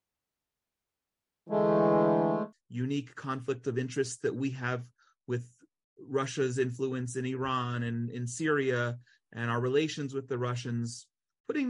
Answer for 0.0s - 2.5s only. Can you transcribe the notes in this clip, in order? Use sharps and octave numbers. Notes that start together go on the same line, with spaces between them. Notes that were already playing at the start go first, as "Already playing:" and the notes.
D3 E3 G#3 A3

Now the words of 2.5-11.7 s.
unique conflict of interest that we have with Russia's influence in Iran and in Syria and our relations with the Russians, putting